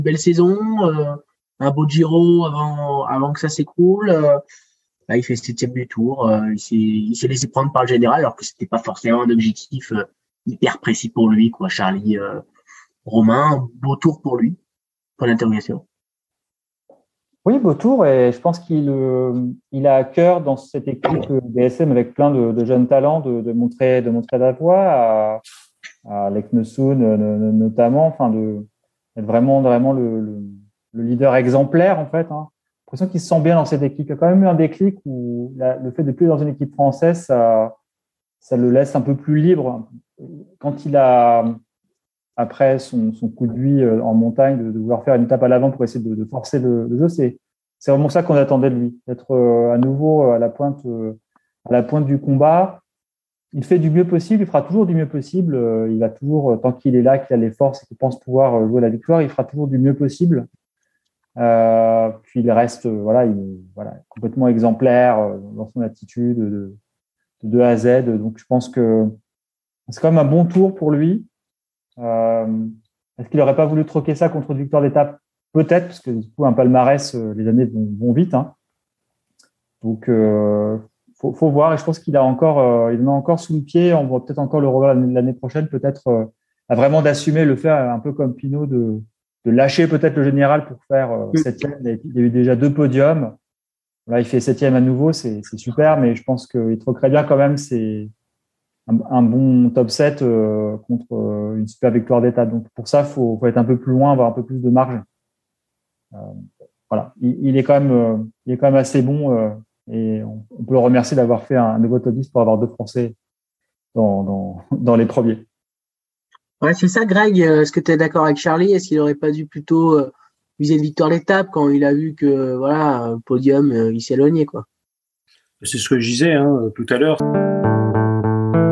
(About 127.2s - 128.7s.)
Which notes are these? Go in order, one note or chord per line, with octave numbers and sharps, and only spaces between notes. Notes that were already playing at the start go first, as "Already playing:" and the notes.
Already playing: D3 A3 A4
G3
A2
A2
A2
E3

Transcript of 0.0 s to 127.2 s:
belle saison, un beau Giro avant, avant que ça s'écroule. Là, il fait septième du tour. Euh, il s'est laissé prendre par le général, alors que c'était pas forcément un objectif euh, hyper précis pour lui, quoi. Charlie euh, Romain, beau tour pour lui. Pour l'interrogation. Oui, beau tour, et je pense qu'il il a à cœur dans cette équipe DSM avec plein de, jeunes talents de, montrer de montrer la voie à, à Lek notamment, enfin de être vraiment vraiment le, leader exemplaire en fait. Hein l'impression se sent bien dans cette équipe. Il y a quand même eu un déclic où le fait de plus dans une équipe française, ça, ça le laisse un peu plus libre. Quand il a, après son, coup de vie euh, en montagne, de, vouloir faire une étape à l'avant pour essayer de, forcer le, jeu, c'est, vraiment ça qu'on attendait de lui, d'être euh, à nouveau à la pointe, euh, à la pointe du combat. Il fait du mieux possible, il fera toujours du mieux possible. Il va toujours, tant qu'il est là, qu'il a les forces et qu'il pense pouvoir jouer la victoire, il fera toujours du mieux possible. Euh, puis il reste euh, voilà, il, voilà, complètement exemplaire euh, dans son attitude de, A à Z. Donc je pense que c'est quand même un bon tour pour lui. Euh, Est-ce qu'il n'aurait pas voulu troquer ça contre une victoire d'étape Peut-être, parce que du coup, un palmarès, les années vont, vont vite. Hein. Donc, euh, faut, faut, voir. Et je pense qu'il a encore, il en a encore sous le pied. On va peut-être encore le revoir l'année prochaine, peut-être à vraiment d'assumer le faire un peu comme Pinot de, de lâcher peut-être le général pour faire euh, septième. Il y a eu déjà deux podiums. Là, il fait septième à nouveau, c'est super, mais je pense qu'il troquerait bien quand même. C'est un, bon top 7 euh, contre euh, une super victoire d'état. Donc pour ça, faut, faut être un peu plus loin, avoir un peu plus de marge. voilà, il, est quand même, il est quand même assez bon et on, peut le remercier d'avoir fait un, nouveau top 10 pour avoir deux Français dans, dans, dans les premiers. C'est ça, Greg. Euh, est-ce que tu es d'accord avec Charlie? Est-ce qu'il n'aurait pas dû plutôt euh, viser une victoire d'étape quand il a vu que voilà, podium, euh, il éloigné quoi? C'est ce que je disais hein, tout à l'heure.